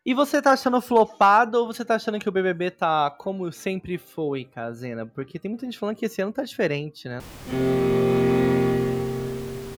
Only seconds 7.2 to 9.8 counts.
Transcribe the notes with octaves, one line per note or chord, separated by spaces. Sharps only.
F2 C3 A#3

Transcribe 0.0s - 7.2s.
E você tá achando flopado ou você tá achando que o BBB tá como sempre foi, Kazena? Porque tem muita gente falando que esse ano tá diferente, né?